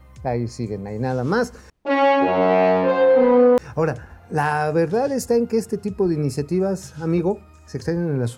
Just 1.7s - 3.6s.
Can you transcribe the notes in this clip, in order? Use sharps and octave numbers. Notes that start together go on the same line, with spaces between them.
C#4
F#2
C5
B3